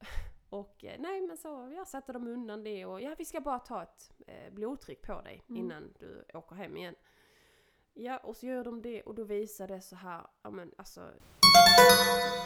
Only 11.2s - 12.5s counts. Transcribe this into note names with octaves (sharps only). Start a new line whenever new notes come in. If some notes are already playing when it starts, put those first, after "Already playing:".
C#6
F5
A5
B4
D#6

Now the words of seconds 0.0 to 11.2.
och eh, nej men så jag sätter dem undan det och ja vi ska bara ta ett eh, blodtryck på dig Mm. innan du åker hem igen. Ja och så gör de det och då visar det så här, ja men alltså